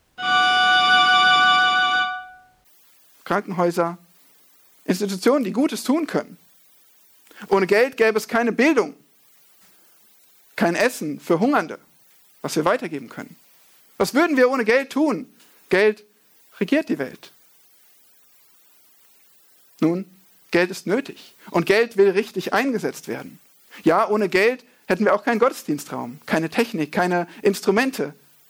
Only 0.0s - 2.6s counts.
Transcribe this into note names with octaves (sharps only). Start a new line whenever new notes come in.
F#5 D6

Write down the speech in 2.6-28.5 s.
Krankenhäuser, Institutionen, die Gutes tun können. Ohne Geld gäbe es keine Bildung, kein Essen für Hungernde, was wir weitergeben können. Was würden wir ohne Geld tun? Geld regiert die Welt. Nun, Geld ist nötig und Geld will richtig eingesetzt werden. Ja, ohne Geld hätten wir auch keinen Gottesdienstraum, keine Technik, keine Instrumente,